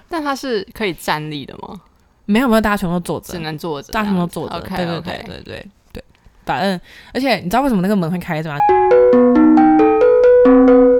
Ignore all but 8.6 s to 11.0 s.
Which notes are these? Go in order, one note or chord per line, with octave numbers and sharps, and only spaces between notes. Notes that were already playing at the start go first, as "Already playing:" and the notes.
Already playing: G#5
F#4
B4
B3
D#4
G5
A4
B4
B4
C4
B4